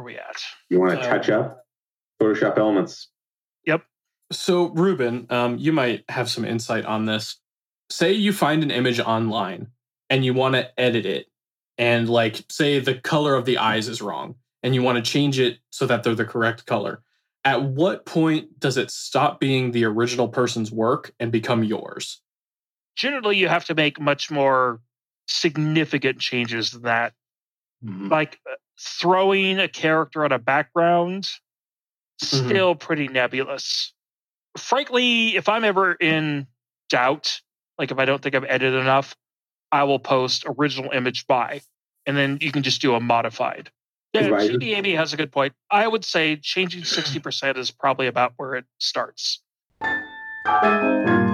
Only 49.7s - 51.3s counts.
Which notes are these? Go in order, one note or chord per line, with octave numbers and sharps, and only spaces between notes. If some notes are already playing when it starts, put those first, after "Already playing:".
A5 A6
F#5 G#5 D6 E6 G6
G#3 E5 E6 G#6 A6 D#7
C4 D#4
G2 A#2 F4 G#6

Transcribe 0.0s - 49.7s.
we at? You want to Uh, touch up Photoshop elements. Yep. So, Ruben, um, you might have some insight on this. Say you find an image online and you want to edit it, and like, say the color of the eyes is wrong, and you want to change it so that they're the correct color. At what point does it stop being the original person's work and become yours? Generally, you have to make much more significant changes than that. Mhm. Like uh, throwing a character on a background, still pretty nebulous. Frankly, if I'm ever in doubt, like if I don't think I've edited enough, I will post original image by, and then you can just do a modified. Yeah, Right. Chibi Amy has a good point. I would say changing 60% is probably about where it starts.